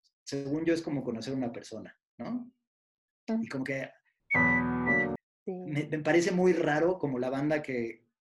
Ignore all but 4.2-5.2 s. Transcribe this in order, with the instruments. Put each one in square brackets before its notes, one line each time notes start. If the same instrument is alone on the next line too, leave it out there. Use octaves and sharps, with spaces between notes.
[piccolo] C#7
[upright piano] E2 B2 F#3 B3 [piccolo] B6
[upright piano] D3 F#3 A#3 [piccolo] B6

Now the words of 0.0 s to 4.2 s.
según yo, es como conocer a una persona, ¿no? Mm. Y como que